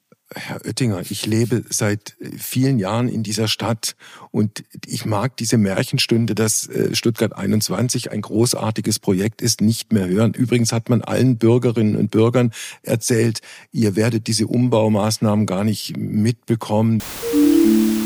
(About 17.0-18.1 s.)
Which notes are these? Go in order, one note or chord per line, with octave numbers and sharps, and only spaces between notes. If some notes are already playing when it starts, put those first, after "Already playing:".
A#4
D4
E4
E4
A3